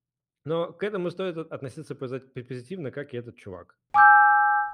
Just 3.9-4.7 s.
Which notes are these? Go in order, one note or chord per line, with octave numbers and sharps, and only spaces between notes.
G#5 D6 E6 G6